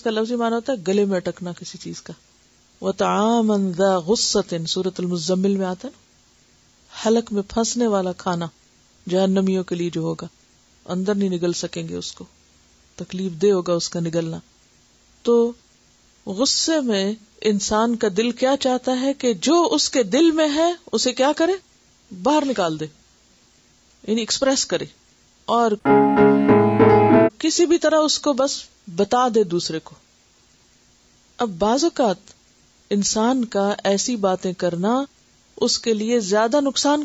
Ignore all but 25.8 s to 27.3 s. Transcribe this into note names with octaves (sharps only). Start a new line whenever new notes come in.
C#3 G#3 G#4
C#3 G#3
A2 G#3
A2 G#3 A4
G#4
G#4
B2 A3 E4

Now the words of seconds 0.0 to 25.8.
کا لفظ مانا ہوتا ہے گلے میں اٹکنا کسی چیز کا۔ وہ تعام غصت سورت المزمل میں آتا نا حلق میں پھنسنے والا کھانا جہنمیوں کے لیے جو ہوگا، اندر نہیں نگل سکیں گے اس کو، تکلیف دے ہوگا اس کا نگلنا۔ تو غصے میں انسان کا دل کیا چاہتا ہے کہ جو اس کے دل میں ہے، اسے کیا کرے؟ باہر نکال دے یعنی ایکسپریس کرے۔ اور